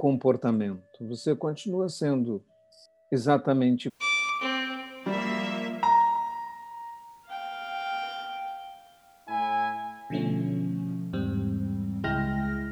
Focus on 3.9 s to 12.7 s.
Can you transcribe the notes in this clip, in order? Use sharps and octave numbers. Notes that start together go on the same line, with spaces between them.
D6
C4
F3 G3 A#3 E5
A#5
F5 G5
A2 E4 G#5
B2 D3 F3 A3 C#4
E2 G#2 G3 C4
C#2 G#3 E4 G5 F6 A#6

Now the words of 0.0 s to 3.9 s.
comportamento. Você continua sendo exatamente